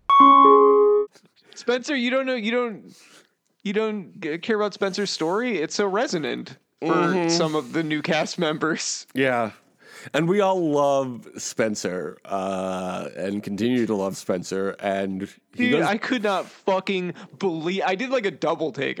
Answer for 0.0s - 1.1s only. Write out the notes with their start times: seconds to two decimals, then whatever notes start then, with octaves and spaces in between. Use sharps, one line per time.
0.10 C#6
0.20 C#4 C6
0.45 G#4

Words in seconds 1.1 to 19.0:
Spencer, you don't know, you don't, you don't care about Spencer's story. It's so resonant for some of the new cast members. yeah. And we all love Spencer uh, and continue to love Spencer. And he Dude, goes, I could not fucking believe. I did like a double take.